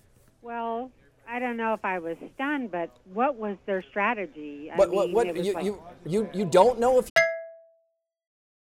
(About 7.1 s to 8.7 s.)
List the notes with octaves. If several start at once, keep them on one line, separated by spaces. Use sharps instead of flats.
E5 G#6 C7